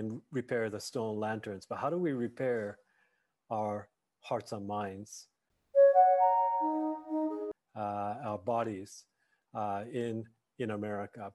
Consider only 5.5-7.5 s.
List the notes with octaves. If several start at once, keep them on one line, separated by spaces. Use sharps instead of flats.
C#5
F#5
A#5
D#4
D#4
G#4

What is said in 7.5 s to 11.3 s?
uh, our bodies uh, in in America?